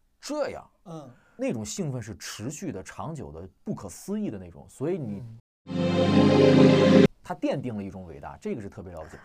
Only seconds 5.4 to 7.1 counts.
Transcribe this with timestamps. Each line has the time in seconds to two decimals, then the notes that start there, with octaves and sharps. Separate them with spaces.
5.65 G2 D3 F3 C4 C5
5.97 G#3 G#4
6.28 G3 G4
6.61 F3 F4